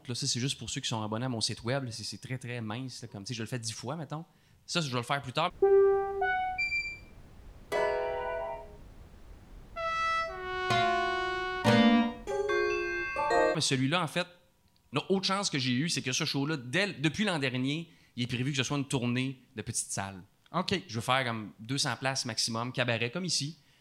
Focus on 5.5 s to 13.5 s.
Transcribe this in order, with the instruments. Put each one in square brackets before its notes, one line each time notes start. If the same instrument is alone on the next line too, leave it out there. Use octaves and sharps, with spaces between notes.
[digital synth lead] G4
F#5
D7
[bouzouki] E4 F#4 [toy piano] G#4 D#5 [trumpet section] B4 [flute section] E5 G5 A#5
[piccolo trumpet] E5
F#4
[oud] F4
[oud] A#3 B3 D4 [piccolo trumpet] A#5
[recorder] G4 [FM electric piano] G#4 C#5
[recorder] F4 [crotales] C#6 G6 C7
[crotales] E7
[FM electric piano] C#5 D6 [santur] D5 A5
[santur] F3 D#4 [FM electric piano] A#4 A5 D6 [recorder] C5 [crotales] A#6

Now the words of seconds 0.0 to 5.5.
Là. Ça, c'est juste pour ceux qui sont abonnés à mon site web. C'est, très très mince. là, comme je le fais dix fois, mettons. Ça, je vais le faire plus tard.